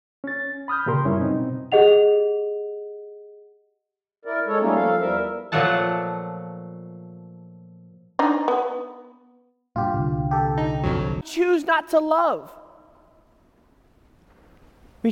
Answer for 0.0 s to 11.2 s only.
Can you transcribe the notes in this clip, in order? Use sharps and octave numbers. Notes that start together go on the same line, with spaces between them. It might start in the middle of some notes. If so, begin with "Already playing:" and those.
C#4 A6
B5 D#6 F6 G6
A#2 C#3 G4 A#4 C6
F#2 G3 C#4 E4
B2 C4 D#4
G4 G#4 D#5 F#5 F7
E4 A#4 D5
G#3 A4 C#5
G3 A3 A#3 C#4 D#4 F4
F3 A4 F5
E2 G3 A#4 E5
A#2 F3 F#3 A3 F#5 A5
D4 D#4
B3
G2 A#2 F4 G4
C2 A#2 D3
G4 A4
D#4
G#1 F2 F#3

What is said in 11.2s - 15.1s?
choose not to love. We